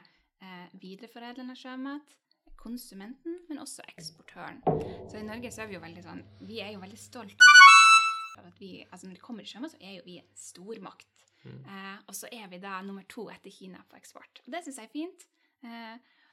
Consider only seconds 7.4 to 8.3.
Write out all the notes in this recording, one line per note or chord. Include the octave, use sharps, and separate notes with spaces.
F#6
D6
F#6
C#6
E6